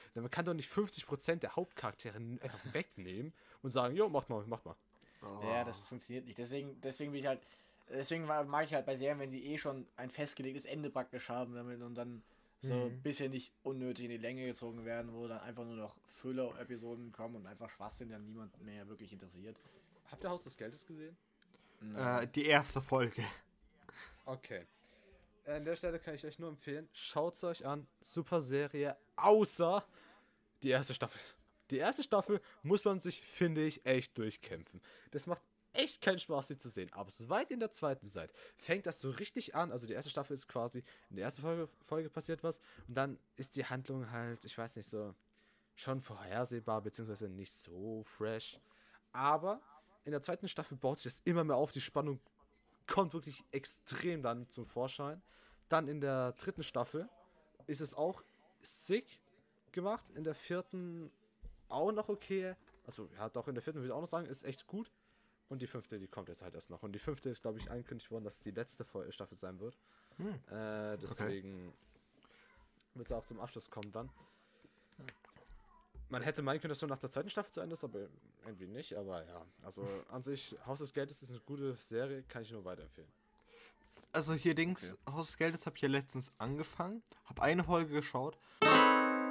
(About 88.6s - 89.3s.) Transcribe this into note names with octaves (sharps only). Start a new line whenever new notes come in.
C4 D#4 A4 B4 C#5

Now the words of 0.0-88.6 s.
Man kann doch nicht 50% der Hauptcharaktere einfach wegnehmen und sagen, jo, macht mal, macht mal. Ja, das funktioniert nicht. Deswegen, deswegen bin ich halt. Deswegen mag ich halt bei Serien, wenn sie eh schon ein festgelegtes Ende praktisch haben damit und dann so ein bisschen nicht unnötig in die Länge gezogen werden, wo dann einfach nur noch Füller-Episoden kommen und einfach Schwachsinn, der niemand mehr wirklich interessiert. Habt ihr Haus des Geldes gesehen? Äh, die erste Folge. Okay. An der Stelle kann ich euch nur empfehlen, schaut es euch an. Super Serie, außer die erste Staffel. Die erste Staffel muss man sich, finde ich, echt durchkämpfen. Das macht echt keinen Spaß, sie zu sehen. Aber soweit ihr in der zweiten seid, fängt das so richtig an. Also die erste Staffel ist quasi, in der ersten Folge, Folge passiert was. Und dann ist die Handlung halt, ich weiß nicht, so schon vorhersehbar, beziehungsweise nicht so fresh. Aber in der zweiten Staffel baut sich das immer mehr auf. Die Spannung kommt wirklich extrem dann zum Vorschein. Dann in der dritten Staffel ist es auch sick gemacht. In der vierten auch noch okay. Also, ja, doch, in der vierten würde ich auch noch sagen, ist echt gut. Und die fünfte, die kommt jetzt halt erst noch. Und die fünfte ist, glaube ich, angekündigt worden, dass es die letzte Staffel sein wird. Äh, deswegen wird es auch zum Abschluss kommen dann. Man hätte meinen können, dass schon nach der zweiten Staffel zu Ende ist, aber irgendwie nicht. Aber ja, also an sich, Haus des Geldes ist eine gute Serie, kann ich nur weiterempfehlen. Also hier Dings, Haus des Geldes habe ich ja letztens angefangen, habe eine Folge geschaut,